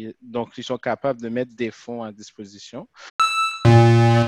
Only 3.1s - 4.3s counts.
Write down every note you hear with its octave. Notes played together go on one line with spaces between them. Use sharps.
E6
A#2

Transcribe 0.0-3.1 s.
donc ils sont capables de mettre des fonds à disposition.